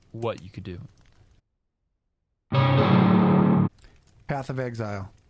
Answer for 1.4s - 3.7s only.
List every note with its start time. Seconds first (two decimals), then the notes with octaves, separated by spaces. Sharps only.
2.52 G2 C3 C#5
2.77 A2 D3 F#3 A#3 G#4 C5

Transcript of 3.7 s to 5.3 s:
Path of Exile.